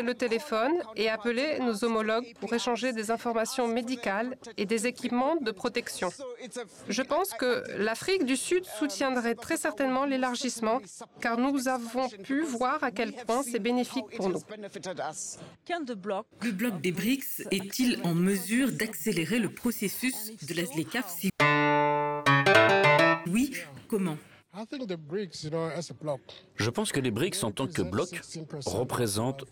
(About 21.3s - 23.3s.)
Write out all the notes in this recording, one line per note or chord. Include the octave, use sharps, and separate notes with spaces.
D3 D4
C#3 C#4
G3
A2 A3
G3
D3 D4
E3 E4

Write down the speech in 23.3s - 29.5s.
oui, comment? Je pense que les BRICS en tant que bloc représentent